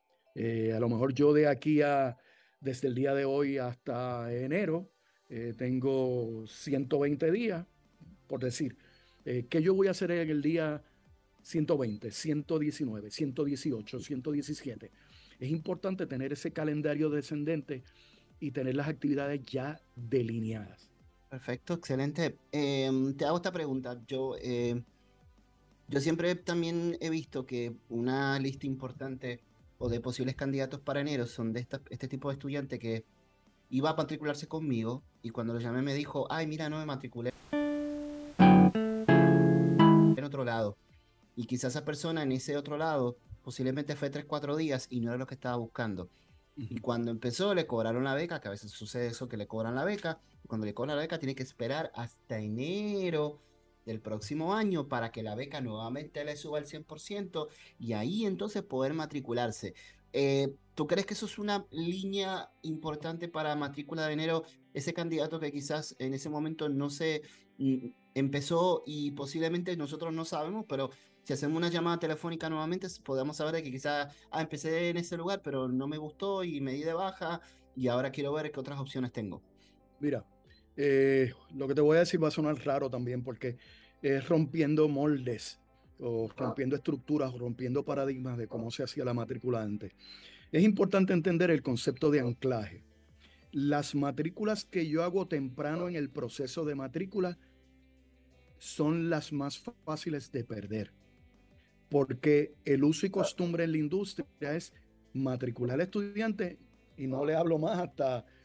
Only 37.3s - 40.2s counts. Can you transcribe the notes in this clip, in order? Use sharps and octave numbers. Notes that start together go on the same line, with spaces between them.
D4
F#2 D3 F#3 B3 E4 G5
A3
C#3 F3 A3 E4 G#4
D#3 G#3 E4 B5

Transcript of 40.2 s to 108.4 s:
en otro lado. Y quizás esa persona en ese otro lado posiblemente fue 3, 4 días y no era lo que estaba buscando. Y cuando empezó le cobraron la beca, que a veces sucede eso, que le cobran la beca. Y cuando le cobran la beca tiene que esperar hasta enero del próximo año para que la beca nuevamente le suba al 100% y ahí entonces poder matricularse. Eh, ¿Tú crees que eso es una línea importante para matrícula de enero? Ese candidato que quizás en ese momento no se mm, empezó y posiblemente nosotros no sabemos, pero si hacemos una llamada telefónica nuevamente, podemos saber que quizás, ah, empecé en ese lugar, pero no me gustó y me di de baja y ahora quiero ver qué otras opciones tengo. Mira, eh, lo que te voy a decir va a sonar raro también porque es rompiendo moldes o rompiendo estructuras, rompiendo paradigmas de cómo se hacía la matrícula antes. Es importante entender el concepto de anclaje. Las matrículas que yo hago temprano en el proceso de matrícula son las más fáciles de perder porque el uso y costumbre en la industria es matricular al estudiante y no le hablo más hasta